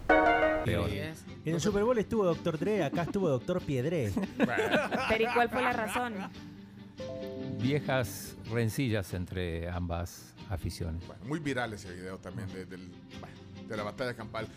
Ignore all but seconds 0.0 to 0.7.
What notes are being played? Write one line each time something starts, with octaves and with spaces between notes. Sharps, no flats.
D#4 A#4 C#5 F#5
F5
D#5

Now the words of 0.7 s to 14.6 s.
Peor. Sí, es. En el Super Bowl estuvo Doctor Dre, acá estuvo Doctor Piedré. Pero ¿y cuál fue la razón? viejas rencillas entre ambas aficiones. Bueno, muy viral ese video también de, de la batalla campal.